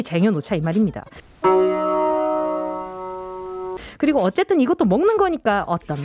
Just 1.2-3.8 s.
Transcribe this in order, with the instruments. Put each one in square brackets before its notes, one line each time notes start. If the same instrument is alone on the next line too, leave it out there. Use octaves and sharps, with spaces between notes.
[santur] F#3 [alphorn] D#4